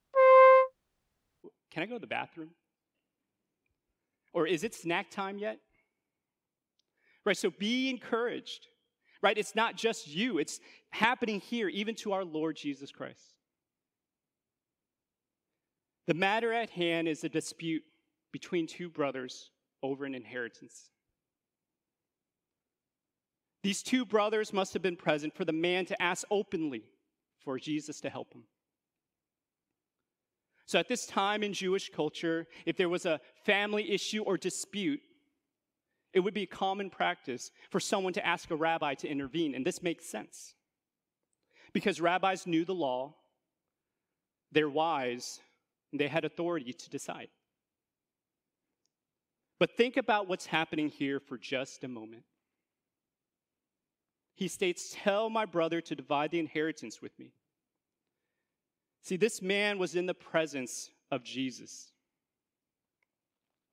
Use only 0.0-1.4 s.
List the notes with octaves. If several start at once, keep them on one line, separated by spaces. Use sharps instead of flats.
C5